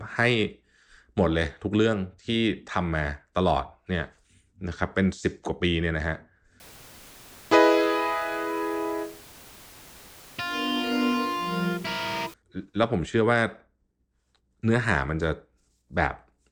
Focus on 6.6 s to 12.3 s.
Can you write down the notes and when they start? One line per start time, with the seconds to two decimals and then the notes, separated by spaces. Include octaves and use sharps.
7.51 E4 G#4 B4 D#5
10.39 B3 D4 F4 A#4
11.36 F3 G3 A#4
11.85 E4 A#4 D#6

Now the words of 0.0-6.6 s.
ให้หมดเลยทุกเรื่องที่ทำมาตลอดเนี่ย นะครับเป็น 10 กว่าปีเนี่ยนะฮะ